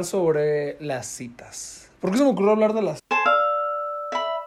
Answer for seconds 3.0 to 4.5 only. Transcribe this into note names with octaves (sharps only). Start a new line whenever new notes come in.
C5 G#5 A5 E7
D5 F5 E6
E5 B5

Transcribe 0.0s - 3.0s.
sobre las citas. ¿Por qué se me ocurrió hablar de las